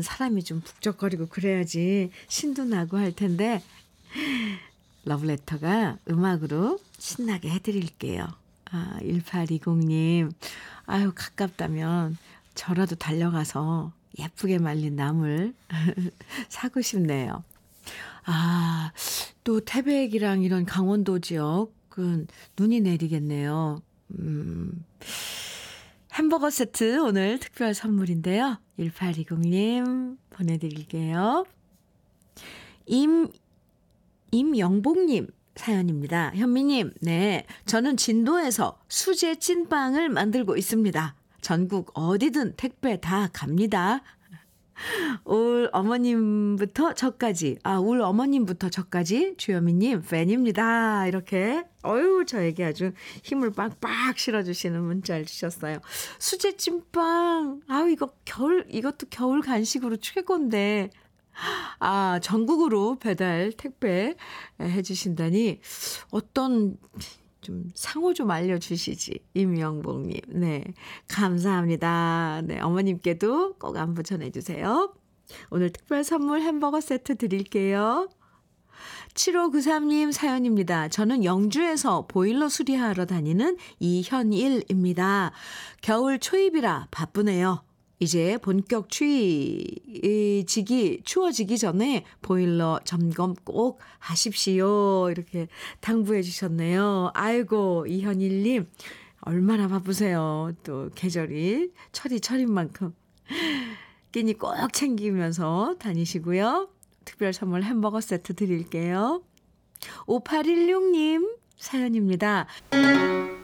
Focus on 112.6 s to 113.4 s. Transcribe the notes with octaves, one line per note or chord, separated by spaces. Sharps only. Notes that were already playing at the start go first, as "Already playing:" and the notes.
C#4
C#4
F#3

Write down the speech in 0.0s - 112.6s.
사람이 좀 북적거리고 그래야지 신도 나고 할 텐데, 러브레터가 음악으로 신나게 해드릴게요. 아, 1820님. 아유, 가깝다면 저라도 달려가서 예쁘게 말린 나물 사고 싶네요. 아, 또 태백이랑 이런 강원도 지역은 눈이 내리겠네요. 음, 햄버거 세트 오늘 특별 선물인데요. 1820님 보내드릴게요. 임, 임영복님 사연입니다. 현미님, 네. 저는 진도에서 수제 찐빵을 만들고 있습니다. 전국 어디든 택배 다 갑니다. 올 어머님부터 저까지, 아, 올 어머님부터 저까지 주현미님 팬입니다. 이렇게, 어유 저에게 아주 힘을 빡빡 실어주시는 문자를 주셨어요. 수제 찐빵, 아우, 이거 겨울, 이것도 겨울 간식으로 최고인데, 아, 전국으로 배달, 택배 해주신다니, 어떤, 좀 상호 좀 알려주시지. 임영복님. 네. 감사합니다. 네. 어머님께도 꼭 안부 전해주세요. 오늘 특별 선물 햄버거 세트 드릴게요. 7593님 사연입니다. 저는 영주에서 보일러 수리하러 다니는 이현일입니다. 겨울 초입이라 바쁘네요. 이제 본격 추위지기, 추워지기 전에 보일러 점검 꼭 하십시오. 이렇게 당부해 주셨네요. 아이고, 이현일님, 얼마나 바쁘세요. 또 계절이, 철이 철인 만큼. 끼니 꼭 챙기면서 다니시고요. 특별 선물 햄버거 세트 드릴게요. 5816님 사연입니다.